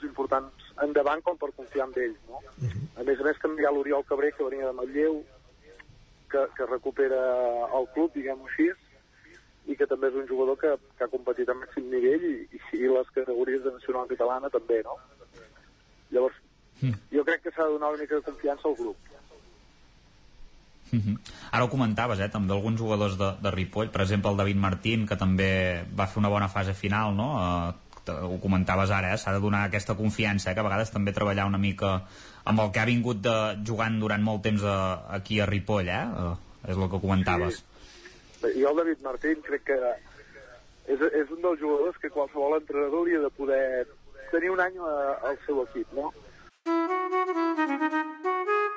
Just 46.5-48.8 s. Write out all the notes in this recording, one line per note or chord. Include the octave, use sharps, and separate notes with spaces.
E4
F#4
F#4
F#4
E4
D#4
C#4
D#4
D#4
F#4
G#4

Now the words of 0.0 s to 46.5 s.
importants endavant com per confiar en ells. No? Uh -huh. A més a més, també hi ha l'Oriol Cabré, que venia de Matlleu, que, que recupera el club, diguem-ho així, i que també és un jugador que, que ha competit a màxim nivell i, i, i les categories de nacional catalana també, no? Llavors, mm. jo crec que s'ha de donar una mica de confiança al grup. Mhm. -huh. Ara ho comentaves, eh, també alguns jugadors de, de Ripoll, per exemple el David Martín, que també va fer una bona fase final, no? Uh, ho comentaves ara, eh? s'ha de donar aquesta confiança, eh? que a vegades també treballar una mica amb el que ha vingut de, jugant durant molt temps a, aquí a Ripoll, eh? Uh, és el que comentaves. Sí. Jo el David Martín crec que és, és un dels jugadors que qualsevol entrenador hauria de poder tenir un any a, al seu equip, no?